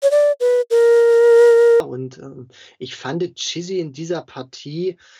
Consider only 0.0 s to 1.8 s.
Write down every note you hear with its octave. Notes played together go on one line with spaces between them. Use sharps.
C#5
D5
B4
A#4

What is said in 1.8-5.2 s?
und äh, ich fand Chizzy in dieser Partie